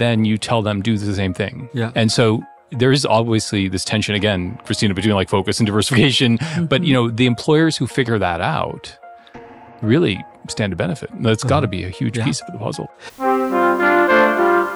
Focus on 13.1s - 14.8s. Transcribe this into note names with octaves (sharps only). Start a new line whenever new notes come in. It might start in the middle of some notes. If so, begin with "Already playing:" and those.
C4 G4
G3 C4 F4
G3 D4 F4
A3 D4 F4 C5
G3 F4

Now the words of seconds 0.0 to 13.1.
then you tell them do the same thing. Yeah. And so there is obviously this tension again, Christina, between like focus and diversification. Mm-hmm. But you know, the employers who figure that out really stand to benefit. That's mm-hmm. got to be a huge Yeah. piece of the puzzle.